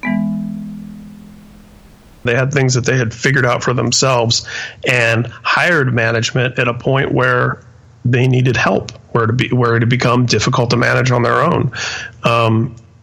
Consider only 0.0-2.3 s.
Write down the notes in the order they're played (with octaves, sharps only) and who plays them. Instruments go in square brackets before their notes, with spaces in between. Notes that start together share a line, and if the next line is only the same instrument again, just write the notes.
[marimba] E3 G#3 B3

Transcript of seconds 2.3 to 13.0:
They had things that they had figured out for themselves, and hired management at a point where they needed help, where to be where it had become difficult to manage on their own. Um,